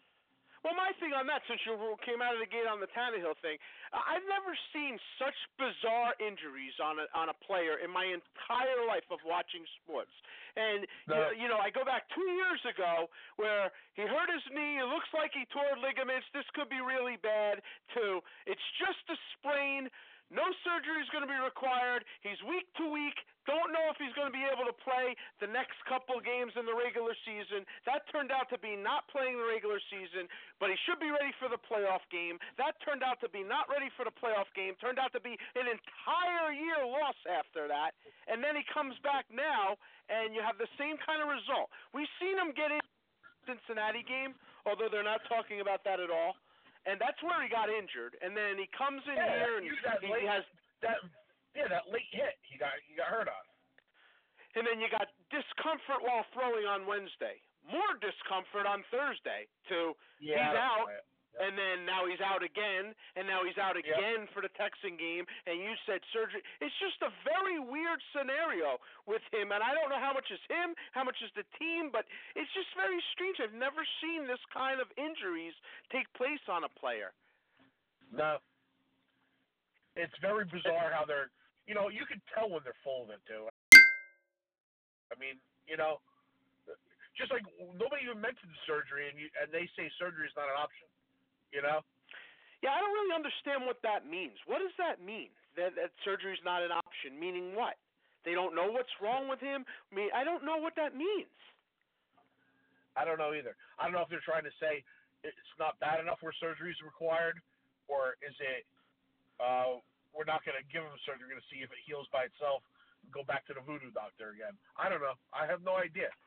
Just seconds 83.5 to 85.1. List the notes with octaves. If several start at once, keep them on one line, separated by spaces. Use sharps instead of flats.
G6 C7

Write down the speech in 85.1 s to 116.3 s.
I mean, you know, just like nobody even mentioned surgery, and you and they say surgery is not an option. You know, Yeah, I don't really understand what that means. What does that mean? That that surgery's not an option, meaning what? They don't know what's wrong with him. I mean, I don't know what that means. I don't know either. I don't know if they're trying to say it's not bad enough where surgery is required, or is it uh, we're not going to give him surgery, we're going to see if it heals by itself, go back to the voodoo doctor again. I don't know. I have no idea